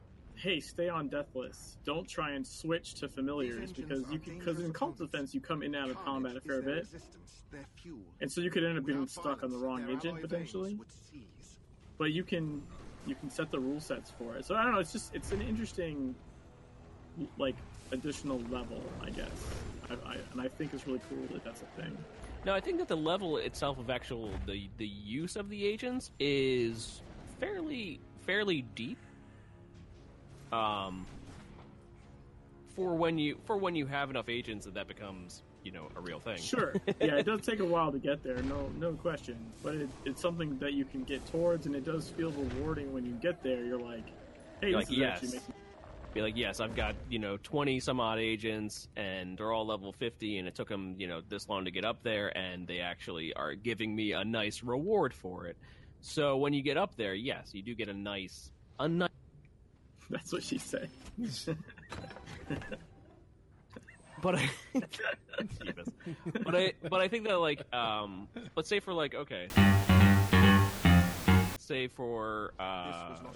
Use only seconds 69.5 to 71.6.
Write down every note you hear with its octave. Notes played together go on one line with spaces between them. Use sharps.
G2
F#2
G2
F#2
G2
F2
F#2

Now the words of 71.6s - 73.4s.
say for uh,